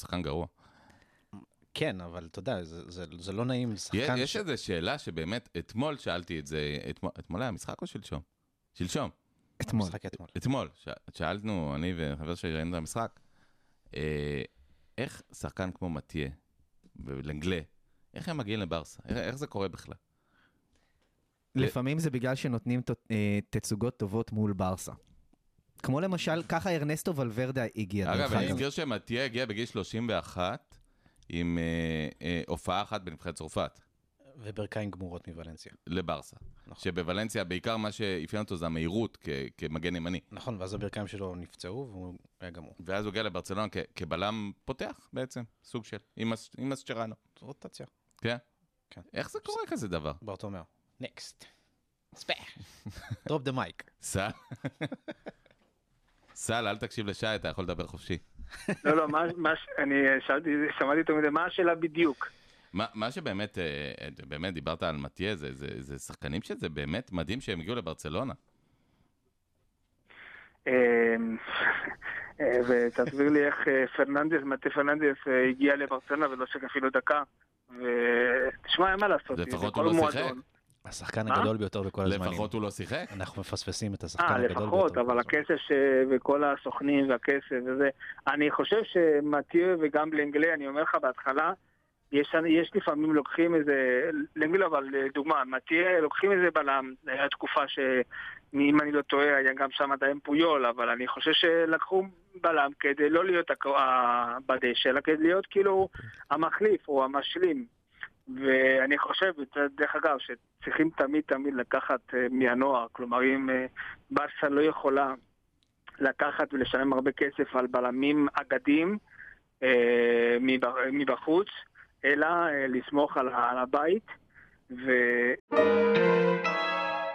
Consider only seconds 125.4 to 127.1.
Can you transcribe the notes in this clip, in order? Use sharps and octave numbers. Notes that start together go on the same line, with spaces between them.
G#3 D4 A#4 B4 D#5
F3 B4 C5
D#4 C#5 E5 G#5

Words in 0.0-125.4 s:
שחקן גרוע. כן, אבל אתה יודע, זה- זה זה לא נעים יש לשחקן... יש ש- איזו שאלה שבאמת, אתמול שאלתי את זה, אתמול- אתמול היה משחק או שלשום? שלשום. אתמול. אתמול. אתמול, ש- שאלנו, אני וחבר שלי ראינו את המשחק, אה, איך שחקן כמו מתיה ולנגלה, איך הם מגיעים לברסה? איך, איך זה קורה בכלל? לפעמים זה בגלל שנותנים ת- אה, תצוגות טובות מול ברסה. כמו למשל, ככה ארנסטו ולוורדה הגיע. אגב, אני אגב. אזכיר שמתיה הגיע בגיל 31 עם אה, אה, הופעה אחת בנבחרת צרפת. וברכיים גמורות מוולנסיה. לברסה. נכון. שבוולנסיה בעיקר מה שאפיין אותו זה המהירות כ- כמגן ימני. נכון, ואז הברכיים שלו נפצעו והוא היה גמור. ואז הוא הגיע לברצלונה כ- כבלם פותח בעצם, סוג של, עם מס- עם מסצ'רנו. זו רוטציה. כן? כן. איך זה קורה כזה דבר? ברטומאו. next. ספאח. drop the mic. סל? סל, אל תקשיב לשי, אתה יכול לדבר חופשי. לא, לא, מה, אני שאלתי, שמעתי תמיד, מה השאלה בדיוק? מה, מה שבאמת, אה, באמת דיברת על מתיה, זה, זה, זה שחקנים שזה באמת מדהים שהם הגיעו לברצלונה. אה, אה, ותסביר לי איך אה, פרננדס, מטה פרננדס אה, הגיע לברצלונה ולא שיחק אפילו דקה. ותשמע, אין מה לעשות. לפחות זה הוא כל לא שיחק. השחקן? הגדול ביותר בכל הזמנים. לפחות הוא לא שיחק. אנחנו מפספסים את השחקן אה, הגדול ביותר. לפחות, בכל אבל. הכסף ש... וכל הסוכנים והכסף וזה. אני חושב שמטיו וגם לנגלה, אני אומר לך בהתחלה, יש, יש לפעמים לוקחים איזה, לנגלה אבל לדוגמה, מטיו לוקחים איזה בלם, הייתה תקופה ש... אם אני לא טועה, היה גם שם עדיין פויול, אבל אני חושב שלקחו בלם כדי לא להיות בדשא, אלא כדי להיות כאילו המחליף או המשלים. ואני חושב, דרך אגב, שצריכים תמיד תמיד לקחת אה, מהנוער. כלומר, אם אה, ברסה לא יכולה לקחת ולשלם הרבה כסף על בלמים אגדים אה, מב- מבחוץ, אלא לסמוך על הבית. ו,